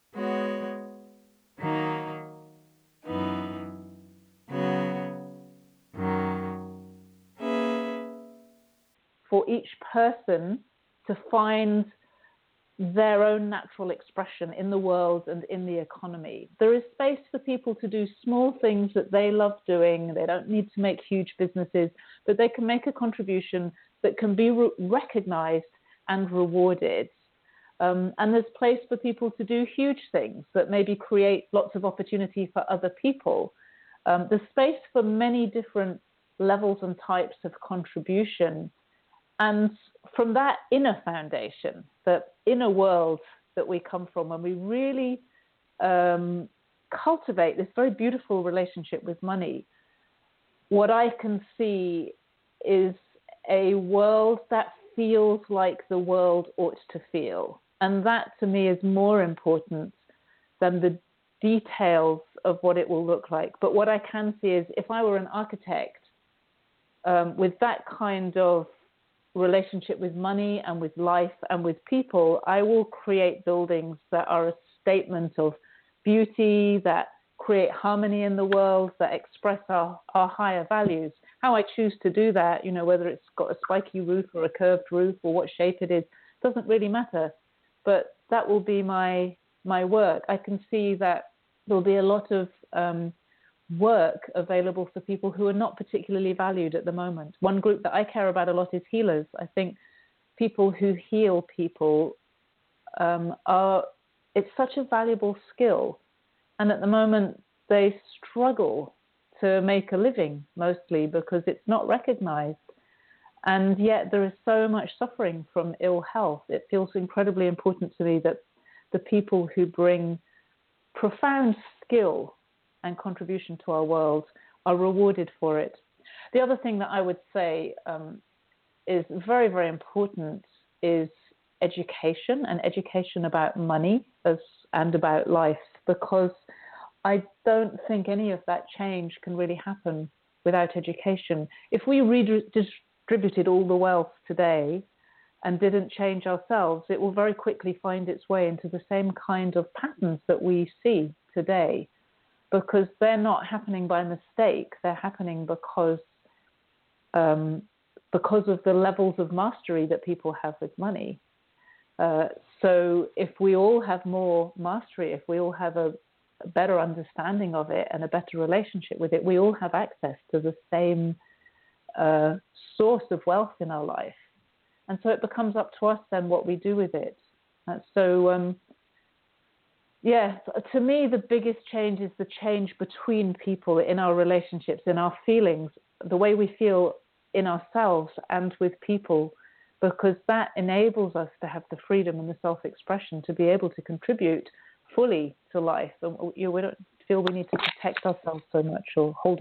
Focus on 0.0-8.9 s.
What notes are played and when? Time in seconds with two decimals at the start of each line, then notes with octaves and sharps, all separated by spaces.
0.15 G#3 B3 F#4 C#5
1.60 D#3 F#3 A#3 D#4
3.05 F#2 E3 B3 D#4
4.49 C#3 F#3 B3 F#4 C#5
5.94 F#2 D#3 F#3
7.38 A#3 C#4 G#4 B4 E5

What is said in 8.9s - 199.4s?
for each person to find their own natural expression in the world and in the economy. There is space for people to do small things that they love doing. They don't need to make huge businesses, but they can make a contribution that can be re- recognized and rewarded. Um, and there's place for people to do huge things that maybe create lots of opportunity for other people. Um, there's space for many different levels and types of contribution. And from that inner foundation, that inner world that we come from, when we really um, cultivate this very beautiful relationship with money, what I can see is a world that feels like the world ought to feel. And that to me is more important than the details of what it will look like. But what I can see is if I were an architect um, with that kind of relationship with money and with life and with people, I will create buildings that are a statement of beauty, that create harmony in the world, that express our, our higher values. How I choose to do that, you know, whether it's got a spiky roof or a curved roof or what shape it is, doesn't really matter. But that will be my my work. I can see that there'll be a lot of um, work available for people who are not particularly valued at the moment. One group that I care about a lot is healers. I think people who heal people um, are, it's such a valuable skill. And at the moment, they struggle to make a living mostly because it's not recognized. And yet, there is so much suffering from ill health. It feels incredibly important to me that the people who bring profound skill and contribution to our world are rewarded for it. The other thing that I would say um, is very, very important is education and education about money as, and about life because I don't think any of that change can really happen without education. If we redistributed all the wealth today, and didn't change ourselves, it will very quickly find its way into the same kind of patterns that we see today because they're not happening by mistake, they're happening because. Um, because of the levels of mastery that people have with money. Uh, so, if we all have more mastery, if we all have a, a, better understanding of it and a better relationship with it, we all have access to the same uh, source of wealth in our life. And so it becomes up to us then what we do with it. And so, um, yeah, to me, the biggest change is the change between people in our relationships, in our feelings, the way we feel in ourselves and with people because that enables us to have the freedom and the self expression to be able to contribute fully to life. And you know, we don't feel we need to protect ourselves so much or hold